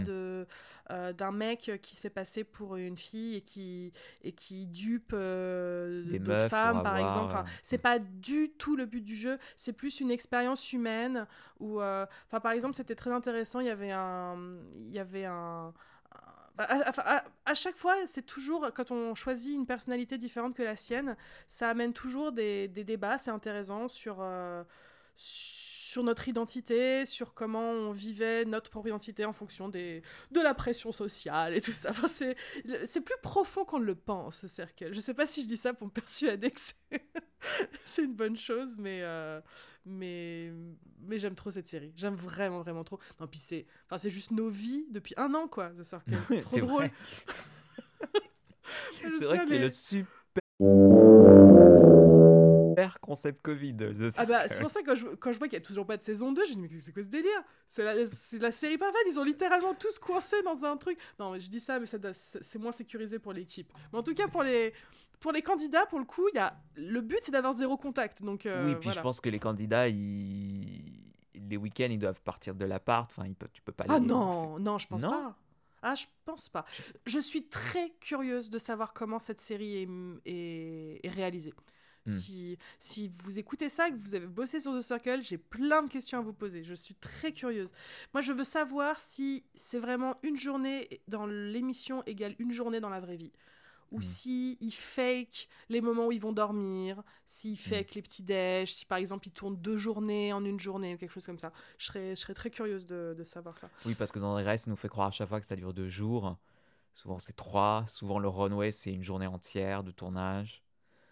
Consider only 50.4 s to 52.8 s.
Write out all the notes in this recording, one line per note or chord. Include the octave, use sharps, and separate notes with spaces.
G2
A2
G2
F2
E2
E2